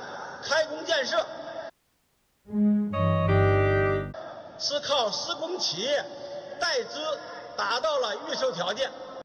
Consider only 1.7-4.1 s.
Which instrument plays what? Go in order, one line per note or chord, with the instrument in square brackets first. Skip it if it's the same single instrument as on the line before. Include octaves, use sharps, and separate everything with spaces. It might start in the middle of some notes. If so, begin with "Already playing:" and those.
[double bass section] G#3
[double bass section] G2 E3 [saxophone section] C#5 D#5
[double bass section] G1 [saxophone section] D4 D#4 G4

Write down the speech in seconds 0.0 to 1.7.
开工建设，